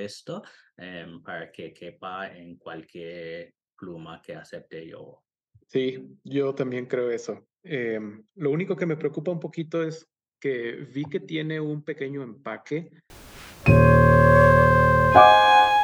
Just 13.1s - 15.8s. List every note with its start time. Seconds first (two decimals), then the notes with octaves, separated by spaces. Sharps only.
13.66 D#1 C5 C#5 D#7
15.15 D#5 F#5 G#5 D6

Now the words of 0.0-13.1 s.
esto em, para que quepa en cualquier pluma que acepte yo. Sí, yo también creo eso. Em, lo único que me preocupa un poquito es que vi que tiene un pequeño empaque,